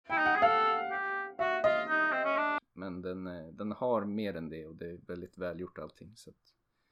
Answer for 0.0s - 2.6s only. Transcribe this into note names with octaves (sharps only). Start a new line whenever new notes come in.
E4 G5
D#4
F#5
G#4
A4 F5
G4
F#4 E5
F4 D#5
D#4
C4
C#4
D4